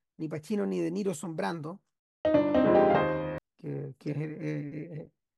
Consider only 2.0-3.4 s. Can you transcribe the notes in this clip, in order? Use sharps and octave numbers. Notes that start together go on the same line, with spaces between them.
D#4
G1 D4
C4 D#4
F2 D3 G#3
D#4 G4
F5
D#2 C5 D#5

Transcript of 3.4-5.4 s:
que, es, eh, eh,